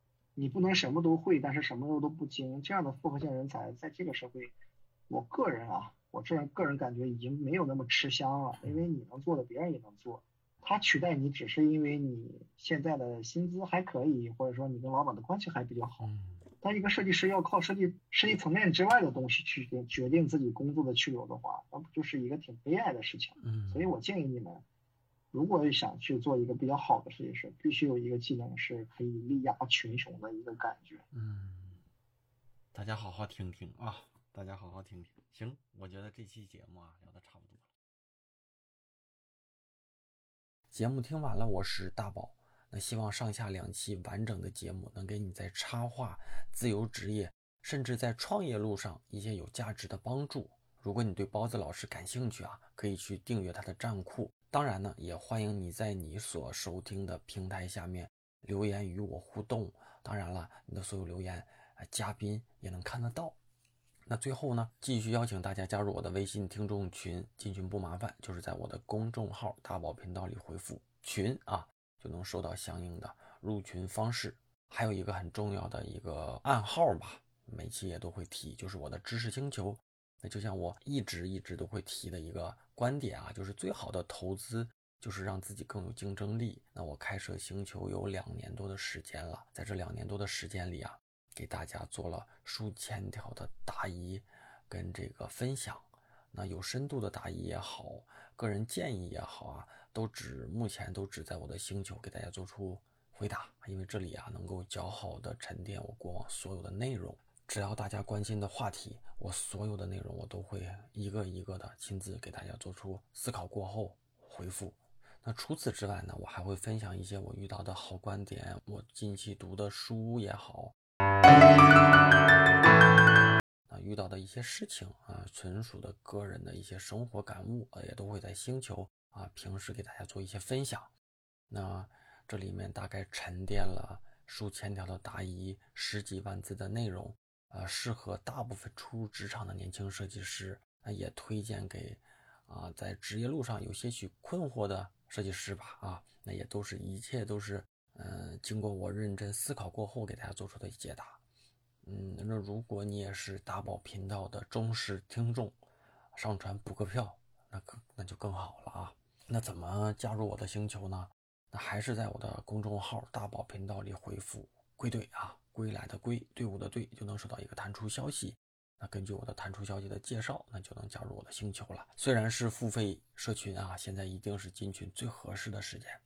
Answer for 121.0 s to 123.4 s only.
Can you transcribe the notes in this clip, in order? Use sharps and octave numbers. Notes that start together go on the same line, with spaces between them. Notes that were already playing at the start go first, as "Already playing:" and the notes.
Already playing: G2
F#2 D3 F#5
E5
D6
F#6
E6
F#6
G6
A6
A6
A2 E3 A6
G6
G6
F#6
G6